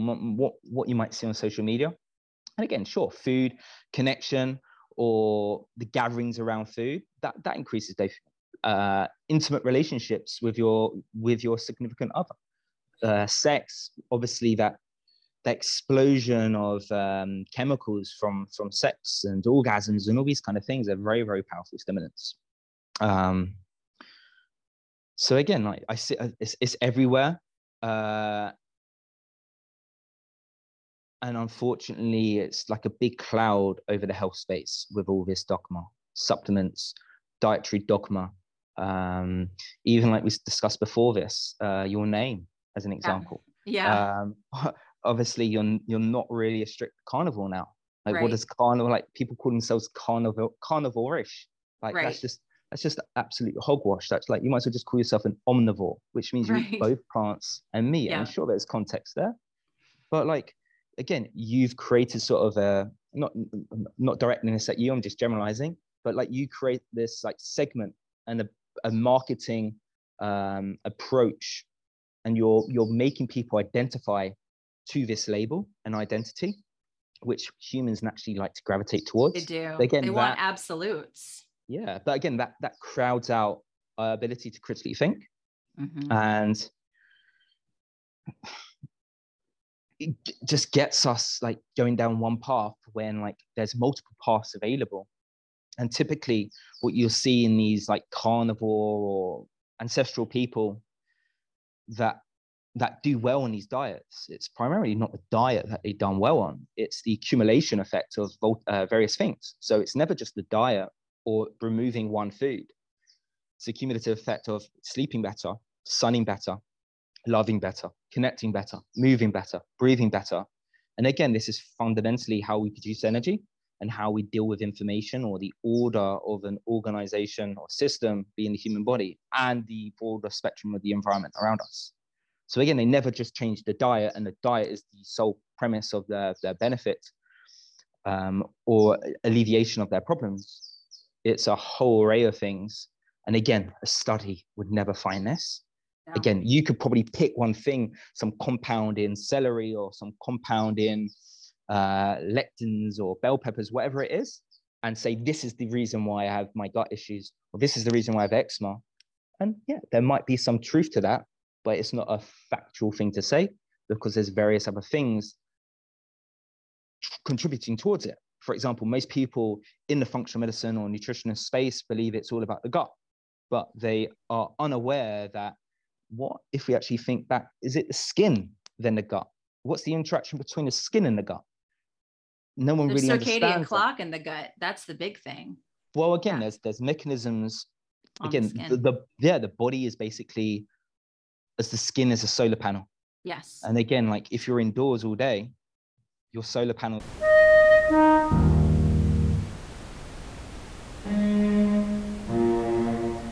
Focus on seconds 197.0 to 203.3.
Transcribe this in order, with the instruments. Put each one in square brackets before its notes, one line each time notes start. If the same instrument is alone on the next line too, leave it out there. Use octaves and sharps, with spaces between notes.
[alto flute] D#5
D#4
[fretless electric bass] G1 D#2
[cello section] G#3
A#2